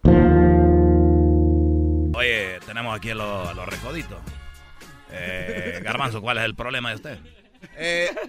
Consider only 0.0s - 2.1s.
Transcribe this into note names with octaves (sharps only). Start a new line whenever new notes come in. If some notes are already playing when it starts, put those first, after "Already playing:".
D#2 F3